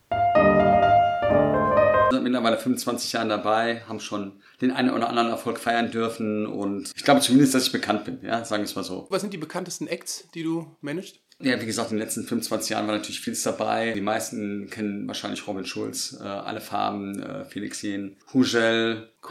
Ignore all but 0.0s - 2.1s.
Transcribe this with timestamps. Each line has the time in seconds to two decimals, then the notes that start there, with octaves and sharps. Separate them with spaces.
0.12 F5
0.35 D#2 D3 G3 D#5
0.60 F5
0.73 D#5
0.82 F5
1.22 D5
1.30 D2 D3 G#3 D#5
1.54 C5
1.71 D5
1.77 D#5
1.94 C5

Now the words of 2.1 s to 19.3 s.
seit mittlerweile 25 Jahren dabei, haben schon den einen oder anderen Erfolg feiern dürfen und ich glaube zumindest, dass ich bekannt bin, ja, sagen wir es mal so. Was sind die bekanntesten Acts, die du managst? Ja, wie gesagt, in den letzten 25 Jahren war natürlich vieles dabei. Die meisten kennen wahrscheinlich Robin Schulz, äh, Alle Farben, äh, Felix Jen, Hugel, cool.